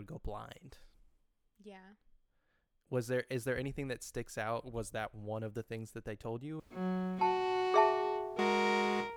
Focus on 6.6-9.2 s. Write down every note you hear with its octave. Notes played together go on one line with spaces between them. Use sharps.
F#3
F#4 A5
G#4 E5 A5
G#3 F#4 A#4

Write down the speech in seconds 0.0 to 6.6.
would go blind. Yeah. Was there is there anything that sticks out? Was that one of the things that they told you?